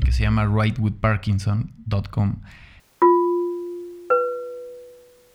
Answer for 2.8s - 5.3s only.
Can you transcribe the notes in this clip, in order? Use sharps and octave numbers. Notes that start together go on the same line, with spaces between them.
F4
B4